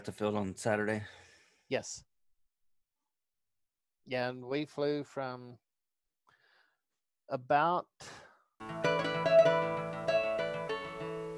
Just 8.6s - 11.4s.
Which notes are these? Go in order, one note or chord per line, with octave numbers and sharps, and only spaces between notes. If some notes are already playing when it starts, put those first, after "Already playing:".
Already playing: A2
E3
E3 B4 D5
A2 C#5
B4 D5
E3
A2 C#5 E5
E5
E3 B4 D5
A2
E3
A2
A2 C#5 E5
A2
E3 B4 D5
E3
F#2 A4 C#5
E3
E3